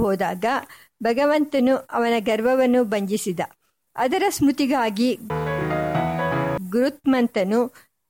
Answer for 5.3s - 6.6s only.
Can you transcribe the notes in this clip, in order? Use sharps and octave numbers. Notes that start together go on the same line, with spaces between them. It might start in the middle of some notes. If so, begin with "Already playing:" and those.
Already playing: D#2 A4 B4
B4 C#5
D#3 F#3
D#5 F5
E2 E5 F#5
B4 C#5
C#3 E3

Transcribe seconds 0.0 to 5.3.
ಹೋದಾಗ ಭಗವಂತನು ಅವನ ಗರ್ವವನ್ನು ಭಂಜಿಸಿದ. ಅದರ ಸ್ಮೃತಿಗಾಗಿ